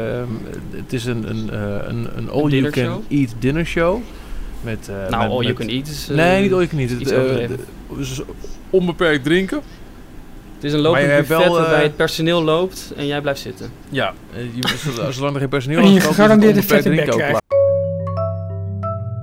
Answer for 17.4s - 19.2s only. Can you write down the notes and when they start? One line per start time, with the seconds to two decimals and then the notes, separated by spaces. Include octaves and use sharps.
17.51 G2 C#5 C#6
17.68 E3
17.84 E3
18.00 G2
18.07 C#6
18.17 G2 E5 E6
18.33 G2
18.50 G2
18.66 G3
18.83 A#2 E5 E6
19.00 A#2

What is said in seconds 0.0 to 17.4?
Ehm, Het is een, een, eh, een, een dinner all-you-can-eat dinner show. Met, eh, Nou, met- all you met- can eat is... Nee, niet all you can eat. Het, dus onbeperkt drinken. Het is een lopend buffet wel, waarbij het personeel loopt en jij blijft zitten. Ja, je, zolang- er geen personeel is, je is het onbeperkt drinken ook krijgt.